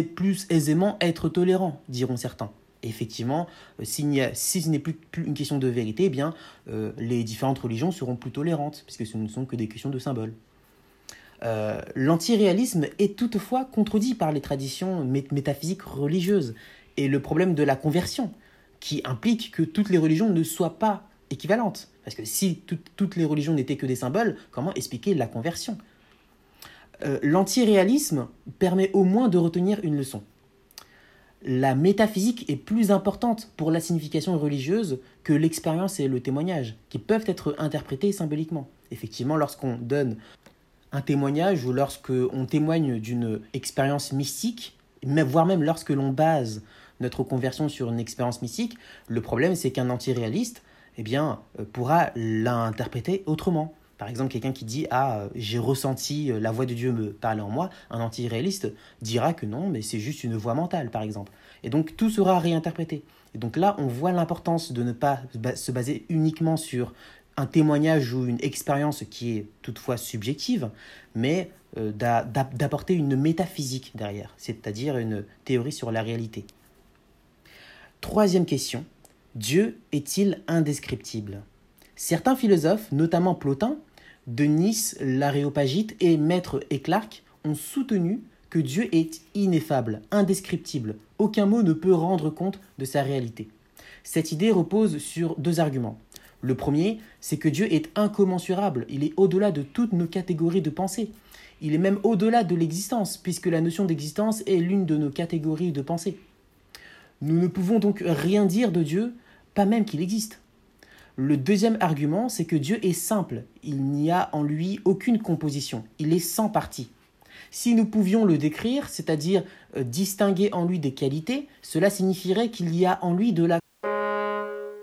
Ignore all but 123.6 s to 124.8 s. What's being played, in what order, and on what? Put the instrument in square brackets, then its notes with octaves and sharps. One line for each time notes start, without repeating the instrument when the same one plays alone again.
[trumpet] G#3 [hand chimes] G#4 C#5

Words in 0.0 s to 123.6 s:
plus aisément être tolérants, diront certains effectivement, euh, si ce n'est plus, une question de vérité, eh bien, euh, les différentes religions seront plus tolérantes, puisque ce ne sont que des questions de symboles. Euh, l'antiréalisme est toutefois contredit par les traditions métaphysiques religieuses et le problème de la conversion, qui implique que toutes les religions ne soient pas équivalentes. Parce que si toutes les religions n'étaient que des symboles, comment expliquer la conversion? L'antiréalisme permet au moins de retenir une leçon la métaphysique est plus importante pour la signification religieuse que l'expérience et le témoignage, qui peuvent être interprétés symboliquement. Effectivement, lorsqu'on donne un témoignage ou lorsqu'on témoigne d'une expérience mystique voire même lorsque l'on base notre conversion sur une expérience mystique, le problème c'est qu'un antiréaliste eh bien, euh, pourra l'interpréter autrement. Par exemple, quelqu'un qui dit Ah, j'ai ressenti euh, la voix de Dieu me parler en moi, un antiréaliste dira que non, mais c'est juste une voix mentale, par exemple. Et donc tout sera réinterprété. Et donc là, on voit l'importance de ne pas se baser uniquement sur un témoignage ou une expérience qui est toutefois subjective, mais euh, d'apporter une métaphysique derrière, c'est-à-dire une théorie sur la réalité. Troisième question, Dieu est-il indescriptible? Certains philosophes, notamment Plotin, Denis l'Aréopagite et Maître Eclarc, ont soutenu que Dieu est ineffable, indescriptible, aucun mot ne peut rendre compte de sa réalité. Cette idée repose sur deux arguments. Le premier, c'est que Dieu est incommensurable, il est au-delà de toutes nos catégories de pensée. Il est même au-delà de l'existence, puisque la notion d'existence est l'une de nos catégories de pensée. Nous ne pouvons donc rien dire de Dieu, pas même qu'il existe. Le deuxième argument, c'est que Dieu est simple, il n'y a en lui aucune composition, il est sans partie. Si nous pouvions le décrire, c'est-à-dire euh, distinguer en lui des qualités, cela signifierait qu'il y a en lui de la